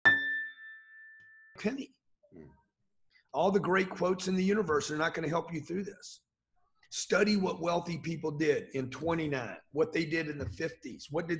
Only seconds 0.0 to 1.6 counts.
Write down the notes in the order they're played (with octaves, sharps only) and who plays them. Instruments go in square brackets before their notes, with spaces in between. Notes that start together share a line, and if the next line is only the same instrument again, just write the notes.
[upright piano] A6